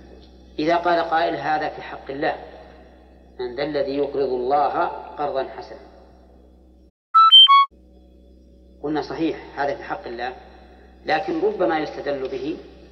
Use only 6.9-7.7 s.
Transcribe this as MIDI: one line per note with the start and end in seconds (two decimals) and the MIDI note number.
7.14 7.31 88
7.31 7.47 103
7.48 7.62 85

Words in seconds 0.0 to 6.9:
إذا قال قائل هذا في حق الله. من ذا الذي يقرض الله قرضا حسنا.